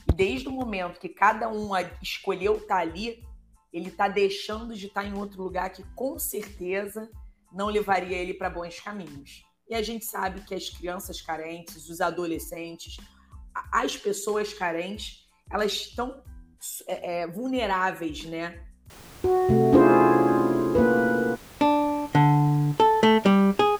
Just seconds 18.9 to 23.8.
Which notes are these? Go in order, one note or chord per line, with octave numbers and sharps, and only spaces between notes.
F#4
C3 A3
C#4 D4 E4 F4 G#4 C5
A#3 B4
D4
D3
A4
A3
G3
G#4